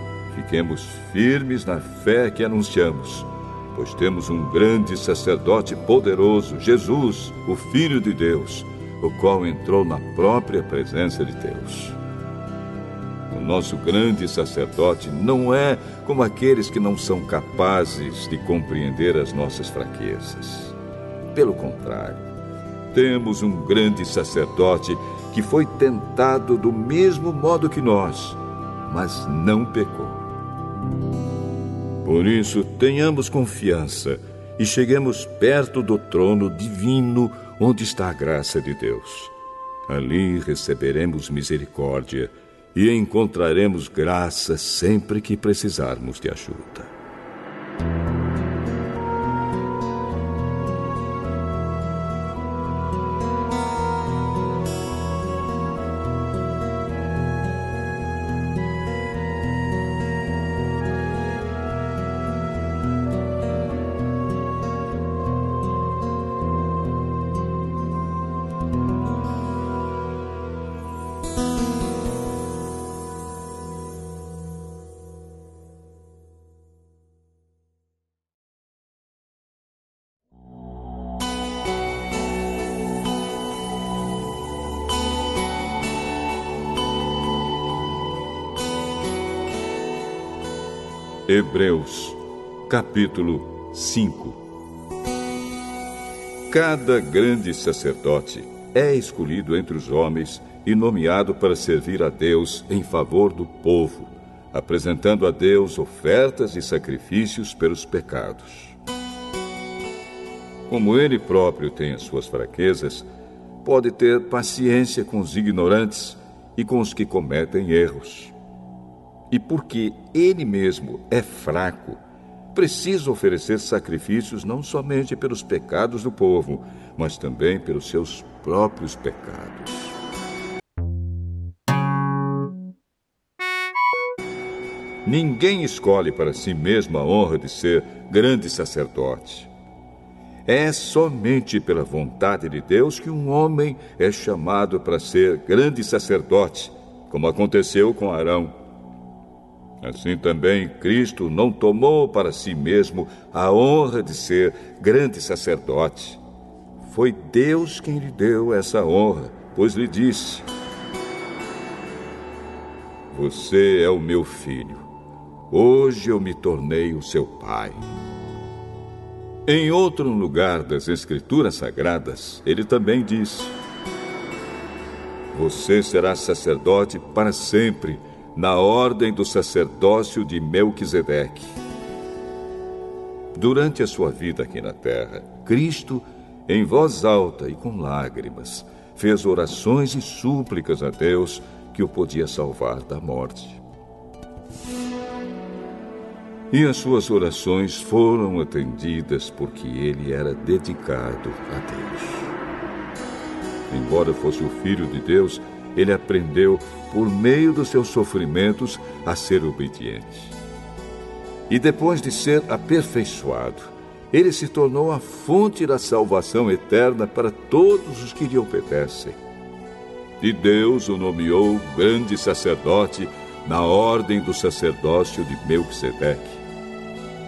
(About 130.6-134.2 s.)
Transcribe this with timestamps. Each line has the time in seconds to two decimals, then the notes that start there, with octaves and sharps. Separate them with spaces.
130.77 F2
131.68 C#3 F#3
133.40 F#4
133.75 B5 C#6
133.93 B4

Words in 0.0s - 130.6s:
fiquemos firmes na fé que anunciamos, pois temos um grande sacerdote poderoso, Jesus, o Filho de Deus, o qual entrou na própria presença de Deus. O nosso grande sacerdote não é como aqueles que não são capazes de compreender as nossas fraquezas. Pelo contrário, temos um grande sacerdote que foi tentado do mesmo modo que nós, mas não pecou. Por isso, tenhamos confiança e cheguemos perto do trono divino onde está a graça de Deus. Ali receberemos misericórdia e encontraremos graça sempre que precisarmos de ajuda. Capítulo 5 Cada grande sacerdote é escolhido entre os homens e nomeado para servir a Deus em favor do povo, apresentando a Deus ofertas e sacrifícios pelos pecados. Como ele próprio tem as suas fraquezas, pode ter paciência com os ignorantes e com os que cometem erros e porque ele mesmo é fraco, precisa oferecer sacrifícios não somente pelos pecados do povo, mas também pelos seus próprios pecados.